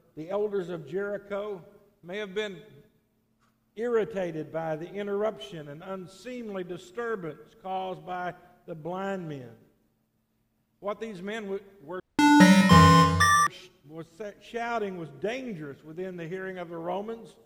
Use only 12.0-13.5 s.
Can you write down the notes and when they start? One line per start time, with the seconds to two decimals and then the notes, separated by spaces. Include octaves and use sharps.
12.19 D4
12.40 F#3 G3 A#6
12.69 F#2 E3 C6
13.20 D6 A6 A#6